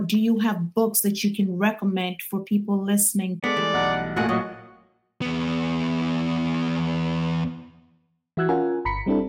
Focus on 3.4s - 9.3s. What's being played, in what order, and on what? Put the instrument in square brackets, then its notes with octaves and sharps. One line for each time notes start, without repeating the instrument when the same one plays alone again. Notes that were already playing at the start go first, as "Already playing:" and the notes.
[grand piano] G#3 A4 [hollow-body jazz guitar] B3 [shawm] D5
[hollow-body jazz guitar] E3 G3 A3
[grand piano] B1 [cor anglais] F#5
[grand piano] A1 A#2 [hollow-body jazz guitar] G#3 F#4 G#4 [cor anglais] A3 [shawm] F#5
[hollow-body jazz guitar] F#3 [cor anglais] F#4 [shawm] D#5
[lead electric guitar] E2 B3
[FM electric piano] E3 E4 F#4 E6 F#6 G#6
C#4 F4 A#4 F#5 G#5
G1 A#5 B5 B6 C#7
G3 C4 D4 E4 A4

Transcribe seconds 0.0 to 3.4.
do you have books that you can recommend for people listening